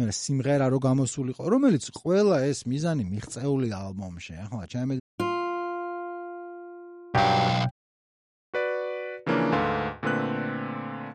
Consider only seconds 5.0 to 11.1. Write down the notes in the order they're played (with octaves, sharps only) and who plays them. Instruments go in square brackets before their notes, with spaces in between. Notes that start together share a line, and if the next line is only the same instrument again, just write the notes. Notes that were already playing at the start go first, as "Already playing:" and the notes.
[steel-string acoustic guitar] F4
[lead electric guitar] B1 F5 [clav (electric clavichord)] G2 F#3 G4 [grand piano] G5
[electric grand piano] F#4 B4 D5
C#3 E3 F3 A#3 C#4 D4
D2 G#2 A4 B4 F5 C6
A#2 D3 A3 C4 B4 F#6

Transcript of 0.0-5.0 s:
მე სიმღერა რო გამოსულიყო რომელიც ყველა ეს მიზანი მიღწეული ალბომში ახლა ჩემი